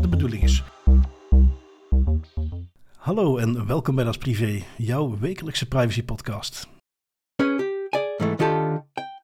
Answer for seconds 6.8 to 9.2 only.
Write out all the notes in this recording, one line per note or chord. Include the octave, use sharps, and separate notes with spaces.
C#4 G#4 B4
G4
G#4 D5 G#5
G#2 E3 A3
D3 D#3 F4 G4 A4 A5
G5